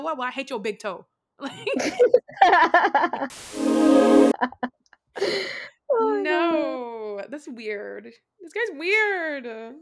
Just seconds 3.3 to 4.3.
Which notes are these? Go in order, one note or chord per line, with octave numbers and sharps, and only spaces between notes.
A#3 C#4 D#4 G#4 C5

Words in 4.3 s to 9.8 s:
Oh my God. no, that's weird. This guy's weird.